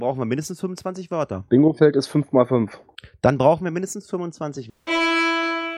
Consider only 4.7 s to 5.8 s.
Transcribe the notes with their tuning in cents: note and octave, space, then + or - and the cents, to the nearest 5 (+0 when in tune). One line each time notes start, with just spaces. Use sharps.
E4 +10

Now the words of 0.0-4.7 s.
brauchen wir mindestens 25 Wörter. Bingo-Feld ist 5 mal 5. Dann brauchen wir mindestens 25